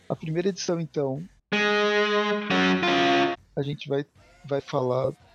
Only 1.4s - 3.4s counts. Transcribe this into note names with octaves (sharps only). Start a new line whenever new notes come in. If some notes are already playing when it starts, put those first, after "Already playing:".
G#3
F#3 C#4
C#4 F4